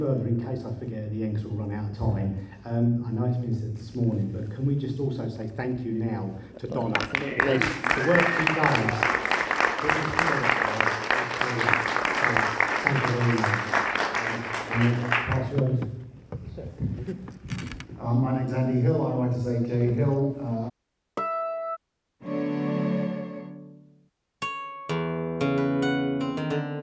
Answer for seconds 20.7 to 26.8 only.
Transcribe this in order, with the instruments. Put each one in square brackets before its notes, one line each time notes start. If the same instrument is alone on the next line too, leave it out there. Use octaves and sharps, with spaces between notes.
[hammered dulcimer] E5
[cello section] D3 F#3 A3 B3 D4 C#5
[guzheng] C#5
E2
C#3
B4
F#5
C4
D#3
D3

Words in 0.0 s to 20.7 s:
further, in case I forget at the end, because we'll run out of time, um, I know it's been said this morning, but can we just also say thank you now to Donna for the work she does. Thank you very much. Um, pass you over to my name's Andy Hill, I write as AJ Hill. Uh,